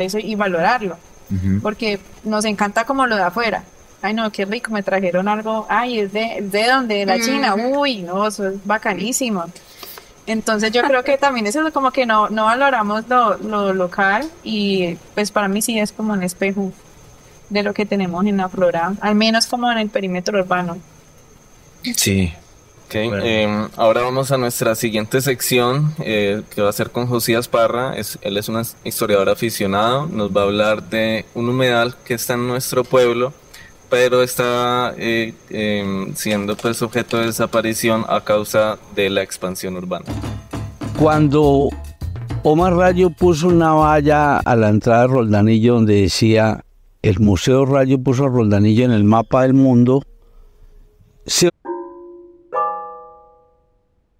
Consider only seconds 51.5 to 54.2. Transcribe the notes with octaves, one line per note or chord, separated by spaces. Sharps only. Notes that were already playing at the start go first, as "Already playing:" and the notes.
D4 E4 F4 C#5
B4 C5 D#5 G#5 B5 D6